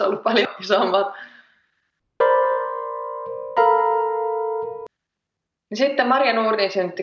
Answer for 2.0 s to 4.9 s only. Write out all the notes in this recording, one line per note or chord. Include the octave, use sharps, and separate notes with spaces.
A#4 C5 D5 B5 C6
A4 A#4 F5 A#5 B5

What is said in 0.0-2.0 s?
ollut paljon isommat.